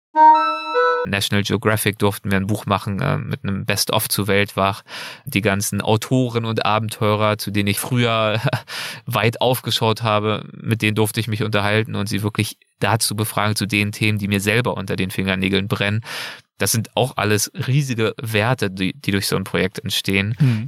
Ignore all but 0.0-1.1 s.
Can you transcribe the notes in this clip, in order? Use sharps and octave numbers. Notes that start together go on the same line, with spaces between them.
D#4
E6
B4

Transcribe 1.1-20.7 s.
National Geographic durften wir ein Buch machen äh, mit einem Best-of zu Weltwach. Die ganzen Autoren und Abenteurer, zu denen ich früher weit aufgeschaut habe, mit denen durfte ich mich unterhalten und sie wirklich dazu befragen, zu den Themen, die mir selber unter den Fingernägeln brennen. Das sind auch alles riesige Werte, die, die durch so ein Projekt entstehen, mhm.